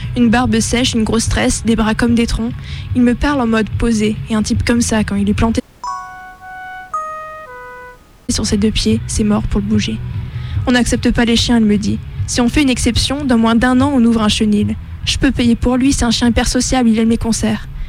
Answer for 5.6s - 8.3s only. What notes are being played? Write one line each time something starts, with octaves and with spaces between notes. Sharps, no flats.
B5
F#5 C#6
F#5
D#5 D#6
B4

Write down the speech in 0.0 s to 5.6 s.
Une barbe sèche, une grosse tresse, des bras comme des troncs. Il me parle en mode posé, et un type comme ça, quand il est planté